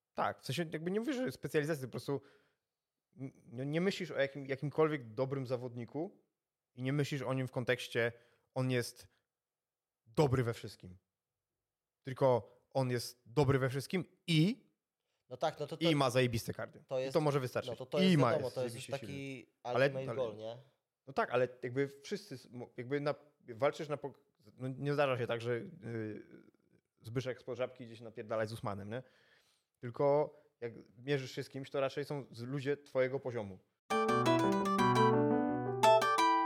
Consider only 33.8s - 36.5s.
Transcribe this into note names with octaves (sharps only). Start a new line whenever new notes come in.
A3 D5 G5
B2 D5 G5
E4 B4 E5
B4
G3
B4
G3 D5
B2 G5 B5
A3 G5 B5
D4
B3
B2
G4
A4 E5 A5
A4 D5 G5
E4 G5 B5